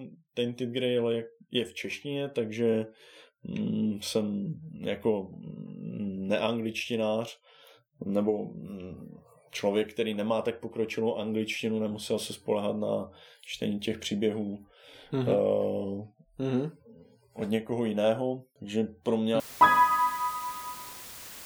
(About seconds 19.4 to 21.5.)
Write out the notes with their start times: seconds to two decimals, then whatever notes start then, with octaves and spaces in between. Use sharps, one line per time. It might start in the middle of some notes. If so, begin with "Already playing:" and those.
19.61 B5 D#6 G#6